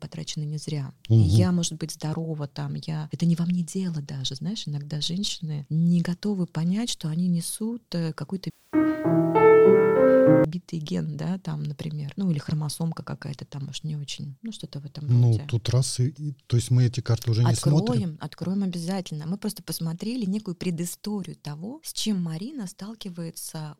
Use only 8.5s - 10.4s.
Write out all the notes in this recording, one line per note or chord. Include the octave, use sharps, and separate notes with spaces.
D#4
E3
A4
G3
C4
D#3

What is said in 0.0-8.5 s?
потрачены не зря. Угу. Я, может быть, здорова там, я... Это не во мне дело даже, знаешь, иногда женщины не готовы понять, что они несут э, какой-то